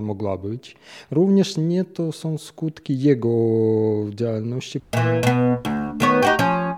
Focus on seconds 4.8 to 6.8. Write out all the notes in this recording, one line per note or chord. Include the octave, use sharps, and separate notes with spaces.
A#2 E3
B2 B3
D2
D#3 B3 C#5
D#4 F#4 G4
F3 C#4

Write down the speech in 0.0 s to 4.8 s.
mogła być. Również nie to są skutki jego działalności,